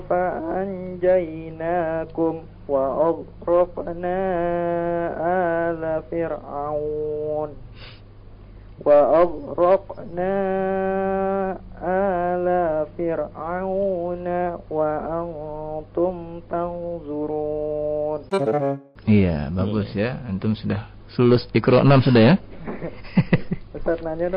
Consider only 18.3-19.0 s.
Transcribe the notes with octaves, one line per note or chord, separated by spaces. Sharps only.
G3
C#3
A2
D3
C#3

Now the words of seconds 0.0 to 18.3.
fa anjaynakum wa aghraqna ala fir'auna wa antum tanzurun